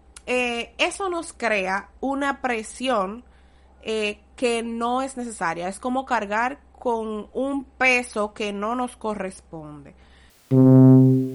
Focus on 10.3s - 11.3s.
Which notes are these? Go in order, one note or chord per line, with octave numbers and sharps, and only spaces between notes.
C3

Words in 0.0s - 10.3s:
eh, eso nos crea una presión eh, que no es necesaria. Es como cargar con un peso que no nos corresponde.